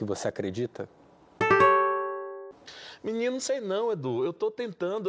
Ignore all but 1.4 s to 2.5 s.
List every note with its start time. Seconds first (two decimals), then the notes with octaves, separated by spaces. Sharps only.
1.41 A4
1.50 G4
1.60 C#5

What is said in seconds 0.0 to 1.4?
você acredita?